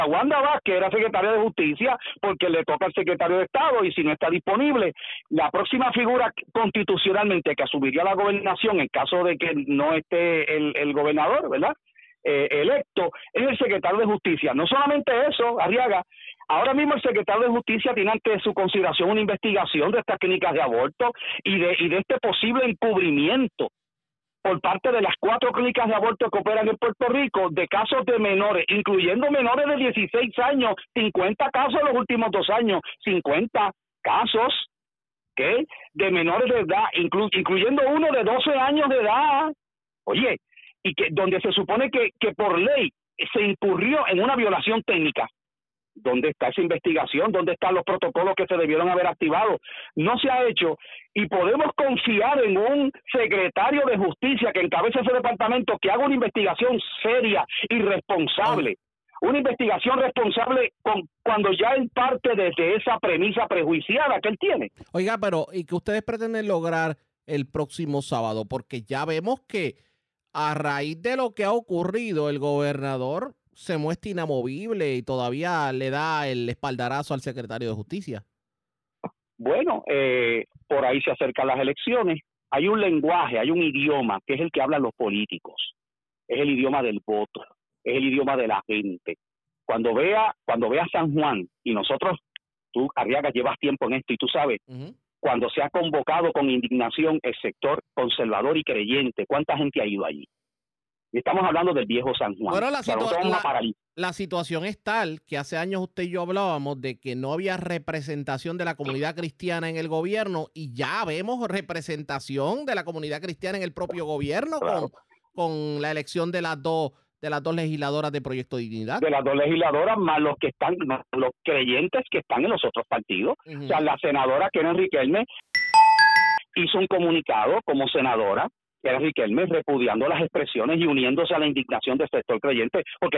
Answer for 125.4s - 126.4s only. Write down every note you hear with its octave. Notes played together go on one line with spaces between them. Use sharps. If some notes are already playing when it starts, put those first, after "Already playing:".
B6
A5
G#6
B6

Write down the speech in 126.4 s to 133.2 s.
hizo un comunicado como senadora Karen Riquelme repudiando las expresiones y uniéndose a la indignación del sector creyente porque